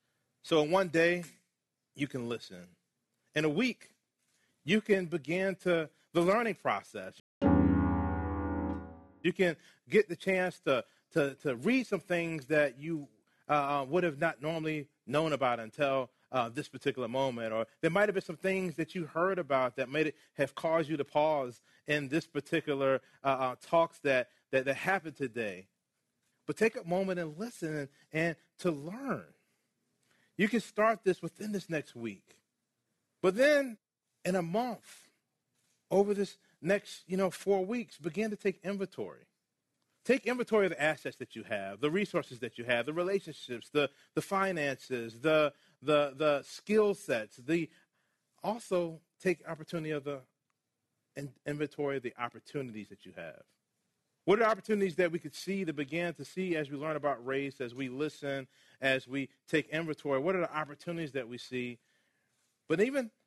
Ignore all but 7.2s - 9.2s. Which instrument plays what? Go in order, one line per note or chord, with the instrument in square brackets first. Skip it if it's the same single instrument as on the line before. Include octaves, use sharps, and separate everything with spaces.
[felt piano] E2 G2 C#4